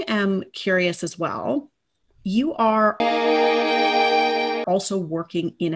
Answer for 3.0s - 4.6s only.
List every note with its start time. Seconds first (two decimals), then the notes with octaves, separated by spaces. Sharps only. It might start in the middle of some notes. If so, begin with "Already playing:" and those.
Already playing: A#3 D#4 G#4 F5
3.28 G5
3.66 G5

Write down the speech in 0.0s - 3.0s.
am curious as well you are